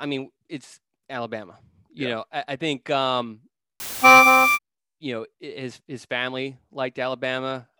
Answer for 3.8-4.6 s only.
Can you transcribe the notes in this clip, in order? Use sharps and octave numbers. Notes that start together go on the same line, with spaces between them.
C4 D6
C4